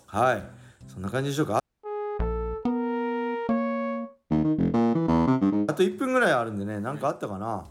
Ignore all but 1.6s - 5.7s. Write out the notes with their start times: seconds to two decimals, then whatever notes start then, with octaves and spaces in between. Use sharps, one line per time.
1.84 G#4
2.19 A#1 A4
2.65 B3 A#4
3.49 A#3 C#5
4.30 D#2
4.44 D#3
4.58 F1
4.73 A#2
4.95 E3
5.08 E2
5.27 C3
5.41 G2
5.52 G#2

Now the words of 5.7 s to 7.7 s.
あと1分ぐらいあるんでね。何かあったかな、